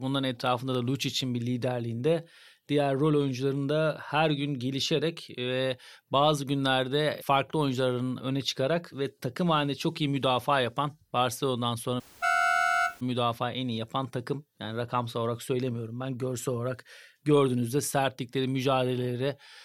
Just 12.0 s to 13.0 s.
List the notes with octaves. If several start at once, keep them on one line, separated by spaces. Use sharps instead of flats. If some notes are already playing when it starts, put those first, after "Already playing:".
F5 F#5 E6